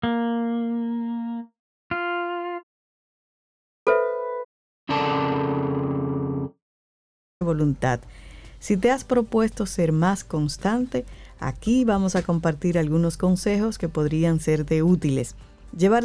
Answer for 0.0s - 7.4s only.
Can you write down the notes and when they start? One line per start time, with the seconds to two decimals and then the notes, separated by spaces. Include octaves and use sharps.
0.03 A#3
1.91 F4
3.87 A4 B4 C5 E5
4.89 F2 C#3 A4 A#4 D5 A5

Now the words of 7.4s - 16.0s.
voluntad. Si te has propuesto ser más constante, aquí vamos a compartir algunos consejos que podrían serte útiles. Llevar